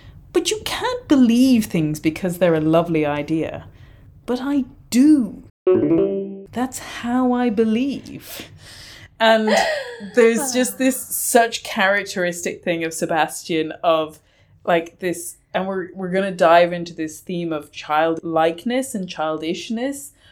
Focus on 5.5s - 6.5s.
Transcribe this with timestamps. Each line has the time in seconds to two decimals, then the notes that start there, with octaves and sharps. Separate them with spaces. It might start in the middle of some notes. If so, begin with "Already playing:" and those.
5.67 F#3
5.75 A2
5.82 D3
5.90 E3
5.98 G3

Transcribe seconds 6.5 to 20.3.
That's how I believe. And there's just this such characteristic thing of Sebastian of like this and we're we're going to dive into this theme of childlikeness and childishness